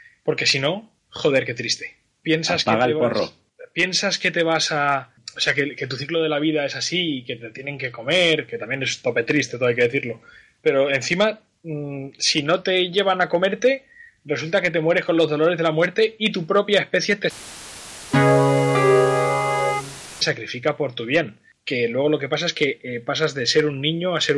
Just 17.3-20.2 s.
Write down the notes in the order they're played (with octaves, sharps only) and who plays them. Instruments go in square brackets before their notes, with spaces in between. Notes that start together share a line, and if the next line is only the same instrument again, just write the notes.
[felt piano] C#3 [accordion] G#4 [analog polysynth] B4 C#5 D#5
[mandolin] G4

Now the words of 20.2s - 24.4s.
sacrifica por tu bien. Que luego lo que pasa es que eh, pasas de ser un niño a ser